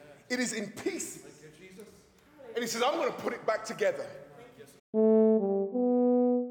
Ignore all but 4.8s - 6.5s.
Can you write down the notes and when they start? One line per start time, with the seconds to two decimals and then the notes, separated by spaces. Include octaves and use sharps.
4.94 A3
5.40 G3
5.74 B3